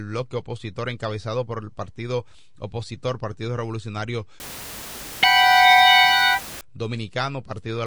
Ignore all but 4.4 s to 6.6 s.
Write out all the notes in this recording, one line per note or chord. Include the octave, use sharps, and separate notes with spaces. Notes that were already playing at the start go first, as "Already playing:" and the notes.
F#5 G5 B5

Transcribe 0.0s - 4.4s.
bloque opositor encabezado por el partido opositor, Partido Revolucionario